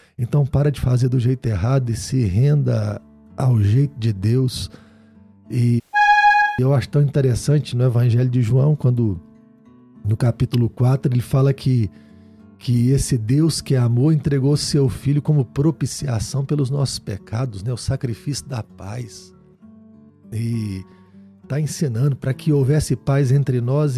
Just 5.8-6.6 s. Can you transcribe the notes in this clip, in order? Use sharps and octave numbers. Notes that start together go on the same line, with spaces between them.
G#5